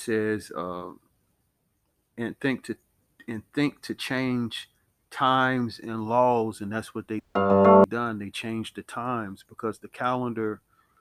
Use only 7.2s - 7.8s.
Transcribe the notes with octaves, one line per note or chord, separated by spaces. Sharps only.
G2 F5
G2
A3 F5